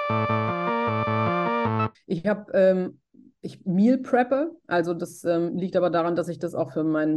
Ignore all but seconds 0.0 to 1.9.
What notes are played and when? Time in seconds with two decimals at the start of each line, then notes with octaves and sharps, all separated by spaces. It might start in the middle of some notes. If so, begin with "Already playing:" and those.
Already playing: D5
0.09 A2
0.29 A2
0.48 F3
0.67 A#3
0.87 A2
1.07 A2
1.26 F3
1.46 A#3
1.65 A2
1.79 E5